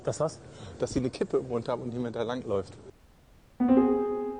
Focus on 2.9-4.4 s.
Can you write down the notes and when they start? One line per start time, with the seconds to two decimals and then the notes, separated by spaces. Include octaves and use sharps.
3.60 B3
3.68 C4
3.77 G#4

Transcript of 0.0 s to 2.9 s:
Das was? Dass sie eine Kippe im Mund haben und jemand da langläuft.